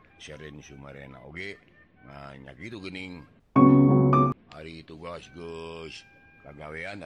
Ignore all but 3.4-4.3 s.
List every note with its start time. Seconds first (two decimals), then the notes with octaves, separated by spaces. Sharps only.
3.55 C#2 C#3 F#3 B3 C#6
3.88 C#2 C#3 F#3 B3
4.13 D6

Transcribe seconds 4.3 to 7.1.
Hari tugas Gus. Kagawean